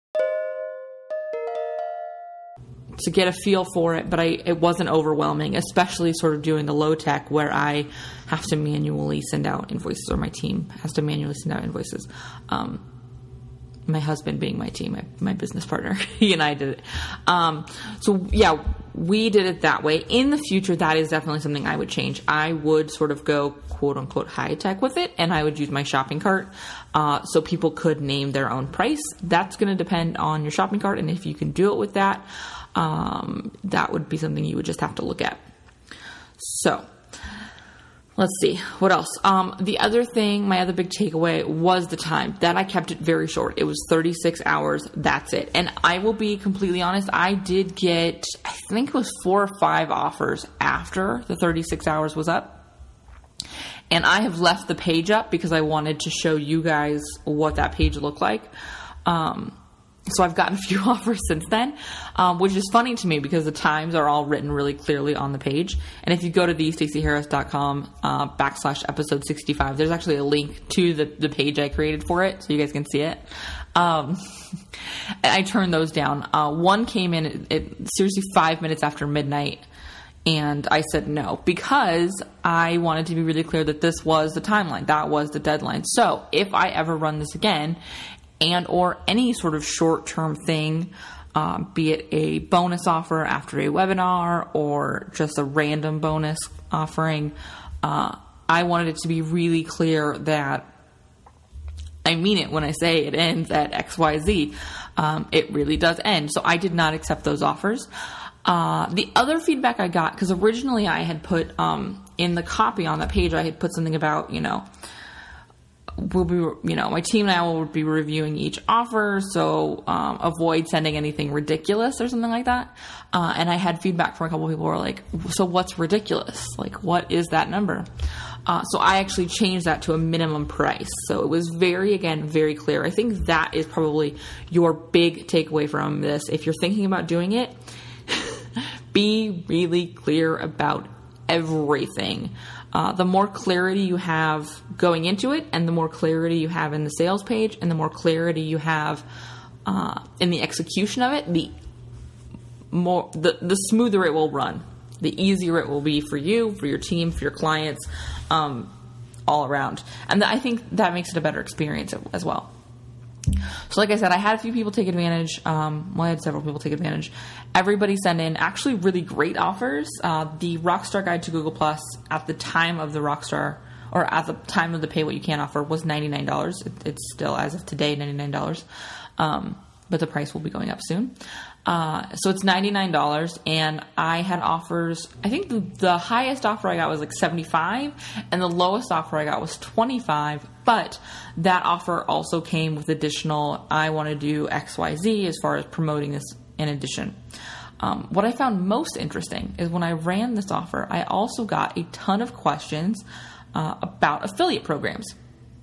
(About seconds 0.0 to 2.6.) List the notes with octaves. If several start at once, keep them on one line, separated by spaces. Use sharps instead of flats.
D#5
C5
D#5
A#4
F5
D#5
F5